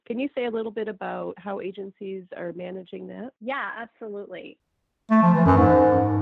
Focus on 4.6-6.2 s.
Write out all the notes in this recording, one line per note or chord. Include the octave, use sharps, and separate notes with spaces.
A3
F3
E3
F#2
G#2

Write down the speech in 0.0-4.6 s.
Can you say a little bit about how agencies are managing that? Yeah, absolutely.